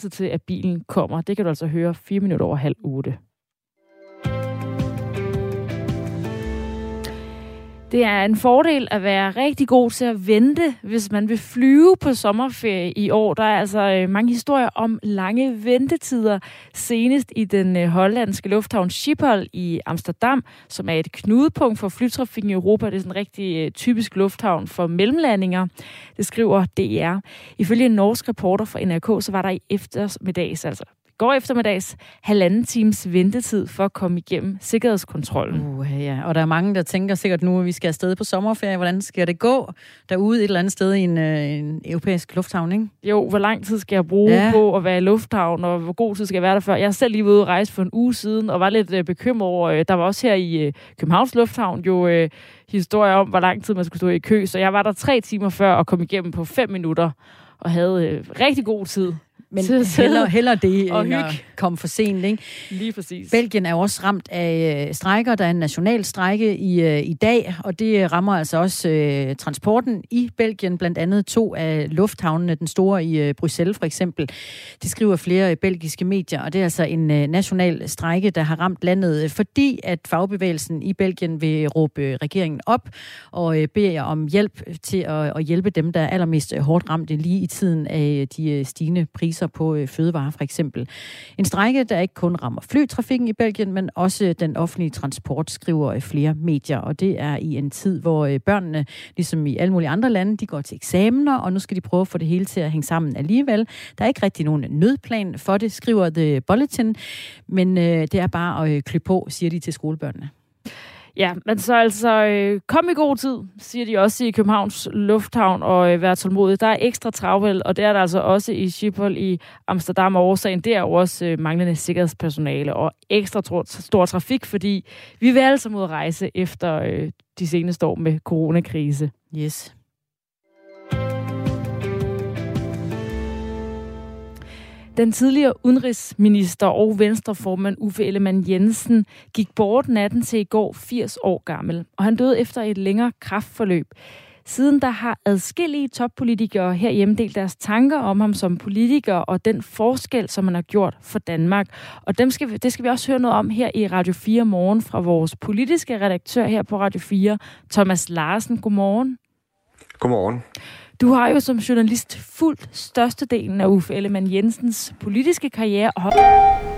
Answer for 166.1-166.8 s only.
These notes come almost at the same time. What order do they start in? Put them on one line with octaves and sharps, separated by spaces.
F5 G#4 G5 A#4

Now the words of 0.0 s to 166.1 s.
tid til, at bilen kommer. Det kan du altså høre fire minutter over halv otte. Det er en fordel at være rigtig god til at vente, hvis man vil flyve på sommerferie i år. Der er altså øh, mange historier om lange ventetider. Senest i den øh, hollandske lufthavn Schiphol i Amsterdam, som er et knudepunkt for flytrafikken i Europa. Det er sådan en rigtig øh, typisk lufthavn for mellemlandinger. Det skriver DR. Ifølge en norsk reporter fra NRK, så var der i eftermiddags, altså går eftermiddags halvanden times ventetid for at komme igennem sikkerhedskontrollen. Uh, ja. Og der er mange, der tænker sikkert nu, at vi skal afsted på sommerferie. Hvordan skal det gå derude et eller andet sted i en, øh, en europæisk lufthavn, ikke? Jo, hvor lang tid skal jeg bruge ja. på at være i lufthavn, og hvor god tid skal jeg være der før? Jeg har selv lige ude at rejse for en uge siden, og var lidt øh, bekymret over, øh, der var også her i øh, Københavns Lufthavn jo øh, historier om, hvor lang tid man skulle stå i kø. Så jeg var der tre timer før og kom igennem på fem minutter og havde øh, rigtig god tid. Men heller, heller det, og end at komme for sent. Ikke? Lige præcis. Belgien er også ramt af øh, strækker. Der er en national strække i, øh, i dag, og det rammer altså også øh, transporten i Belgien. Blandt andet to af lufthavnene, den store i øh, Bruxelles for eksempel. Det skriver flere øh, belgiske medier, og det er altså en øh, national strække, der har ramt landet, øh, fordi at fagbevægelsen i Belgien vil råbe øh, regeringen op og øh, beder om hjælp til at, at hjælpe dem, der er allermest hårdt ramte lige i tiden af de stigende priser priser på øh, fødevarer for eksempel. En strække, der ikke kun rammer flytrafikken i Belgien, men også den offentlige transport, skriver øh, flere medier. Og det er i en tid, hvor øh, børnene, ligesom i alle mulige andre lande, de går til eksamener, og nu skal de prøve at få det hele til at hænge sammen alligevel. Der er ikke rigtig nogen nødplan for det, skriver The Bulletin, men øh, det er bare at øh, klø på, siger de til skolebørnene. Ja, men så altså, øh, kom i god tid, siger de også i Københavns Lufthavn, og øh, vær tålmodig. Der er ekstra travl, og det er der altså også i Schiphol i Amsterdam, og årsagen det er jo også øh, manglende sikkerhedspersonale og ekstra stor trafik, fordi vi vil altså mod ud rejse efter øh, de seneste år med coronakrise. Yes. Den tidligere udenrigsminister og venstreformand Uffe Ellemann Jensen gik bort natten til i går 80 år gammel, og han døde efter et længere kraftforløb. Siden der har adskillige toppolitikere herhjemme delt deres tanker om ham som politiker og den forskel, som han har gjort for Danmark. Og dem skal vi, det skal vi også høre noget om her i Radio 4 morgen fra vores politiske redaktør her på Radio 4, Thomas Larsen. Godmorgen. Godmorgen. Du har jo som journalist fuldt størstedelen af Uffe Ellemann Jensens politiske karriere og har